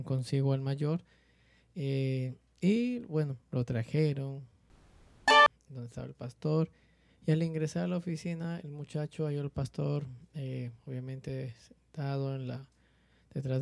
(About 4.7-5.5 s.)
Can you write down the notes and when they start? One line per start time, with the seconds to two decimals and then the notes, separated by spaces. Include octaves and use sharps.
5.28 A4 D5 A5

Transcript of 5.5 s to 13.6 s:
donde estaba el pastor. Y al ingresar a la oficina, el muchacho halló al pastor, eh, obviamente sentado en la, detrás